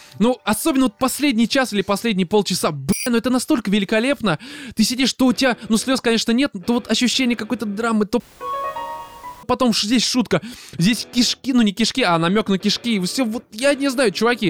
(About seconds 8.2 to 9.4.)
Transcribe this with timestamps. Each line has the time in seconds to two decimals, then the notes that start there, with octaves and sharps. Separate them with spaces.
8.41 B4 C#6
8.53 C#5
8.64 D#5
8.76 A#5
9.24 B5